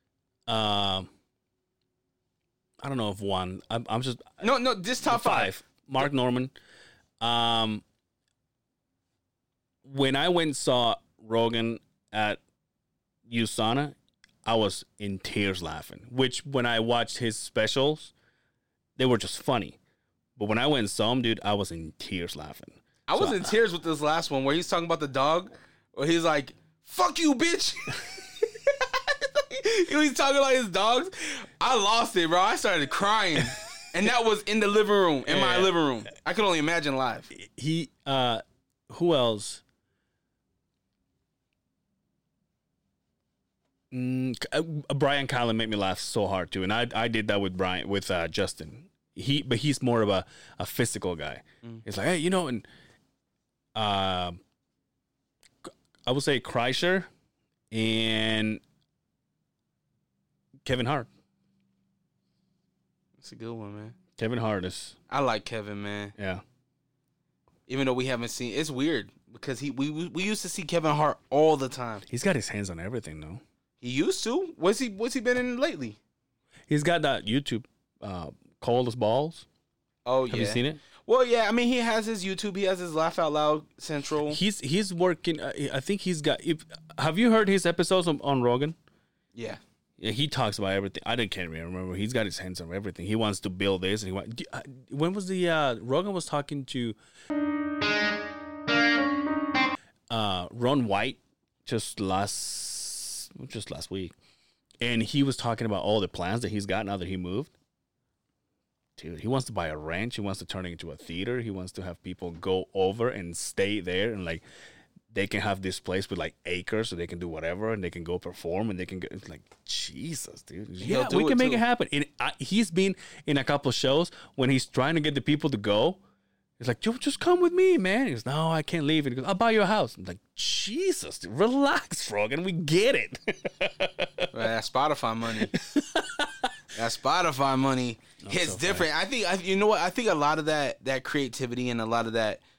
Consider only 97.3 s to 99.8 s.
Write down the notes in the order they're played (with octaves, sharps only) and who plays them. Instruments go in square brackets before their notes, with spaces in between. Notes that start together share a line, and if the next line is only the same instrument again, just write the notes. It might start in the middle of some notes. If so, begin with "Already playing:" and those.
Already playing: [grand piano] D4 D#4
[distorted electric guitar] G#3
[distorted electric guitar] A#3 [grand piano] D4
[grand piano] C#4
D#4
[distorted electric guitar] C4